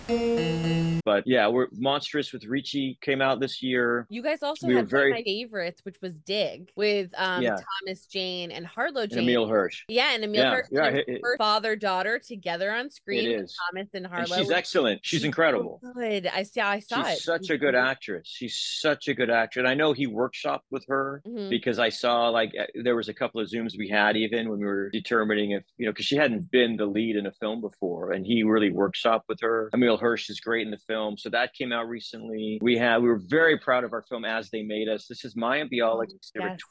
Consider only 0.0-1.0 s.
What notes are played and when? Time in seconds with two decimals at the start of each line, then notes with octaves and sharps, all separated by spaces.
0.09 A#3
0.37 E3
0.64 E3